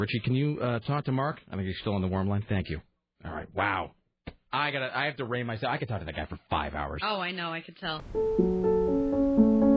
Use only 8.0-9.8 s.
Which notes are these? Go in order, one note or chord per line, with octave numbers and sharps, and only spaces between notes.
A4
F#3
A4
C#4
C#4
A3
C#4